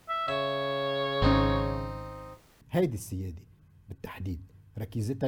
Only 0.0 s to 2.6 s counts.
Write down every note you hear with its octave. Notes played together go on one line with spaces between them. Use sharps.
E5
C#3 C#5 E5
G#1 C4 C#4 D#4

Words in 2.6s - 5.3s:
هيدي السيادة بالتحديد ركيزتها